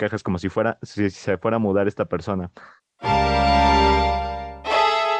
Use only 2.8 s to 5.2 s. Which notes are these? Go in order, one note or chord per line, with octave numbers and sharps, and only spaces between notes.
C#2 G3 A#4 F5 A5
G#4 A4 E5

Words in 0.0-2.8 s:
cajas como si fuera, si se fuera a mudar esta persona.